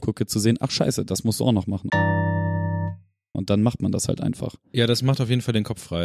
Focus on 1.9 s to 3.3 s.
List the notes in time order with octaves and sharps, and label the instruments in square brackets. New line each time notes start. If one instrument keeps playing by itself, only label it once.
[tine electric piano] G2 E3 D5 A#5 A6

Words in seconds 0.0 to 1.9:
gucke, zu sehen, ach scheiße, das musst du auch noch machen.